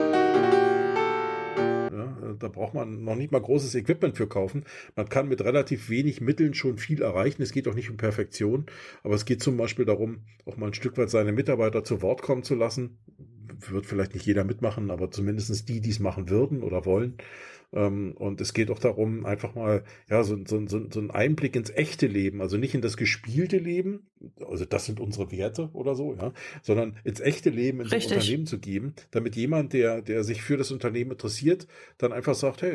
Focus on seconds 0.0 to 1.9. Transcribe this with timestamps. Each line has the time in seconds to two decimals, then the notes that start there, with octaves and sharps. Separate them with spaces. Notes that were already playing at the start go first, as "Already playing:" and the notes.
Already playing: A2 D#4 G4 A#4
0.13 F#4
0.34 A#2 G4
0.43 F#4
0.51 G4
0.96 A4
1.57 A#2 G4